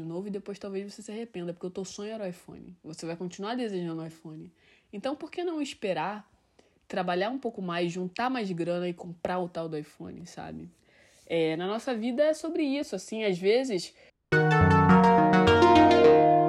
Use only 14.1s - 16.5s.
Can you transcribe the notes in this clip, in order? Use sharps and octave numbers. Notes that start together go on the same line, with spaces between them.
D#3 F#4 F#5
A4 A5
F#2
A4 A5
F#3 A#3 A#4
A#3 A#4
D#3
F#3 F#4
F#2 A#3 A#4
F4
F#2 D#4
F4
D#3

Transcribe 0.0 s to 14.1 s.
novo e depois talvez você se arrependa, porque o teu sonho era o iPhone. Você vai continuar desejando o iPhone. Então por que não esperar trabalhar um pouco mais, juntar mais grana e comprar o tal do iPhone, sabe? É, na nossa vida é sobre isso, assim, às vezes